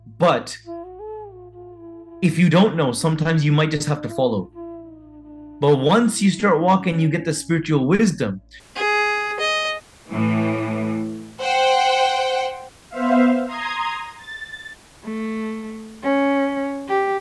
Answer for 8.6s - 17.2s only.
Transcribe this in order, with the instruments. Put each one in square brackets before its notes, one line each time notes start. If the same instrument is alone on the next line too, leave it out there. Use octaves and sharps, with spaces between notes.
[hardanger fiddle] G#4
D#5
[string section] A2 E3
C5 F#5 G5
[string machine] B3 C5 E5 F5
A#5 C6 D#6 G#6
A6
[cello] A3
C#4
G4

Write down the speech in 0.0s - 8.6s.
but if you don't know, sometimes you might just have to follow. But once you start walking, you get the spiritual wisdom.